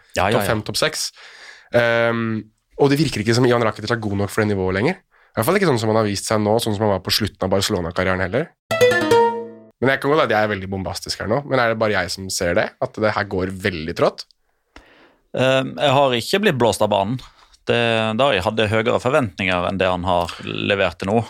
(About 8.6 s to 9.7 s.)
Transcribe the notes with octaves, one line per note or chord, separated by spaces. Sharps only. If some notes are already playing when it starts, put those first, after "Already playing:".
E5
B4
F4
D#4
A#4